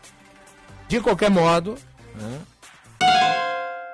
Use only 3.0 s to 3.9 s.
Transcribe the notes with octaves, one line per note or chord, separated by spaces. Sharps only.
F#5
F5
G#5
C5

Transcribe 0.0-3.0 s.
De qualquer modo, né,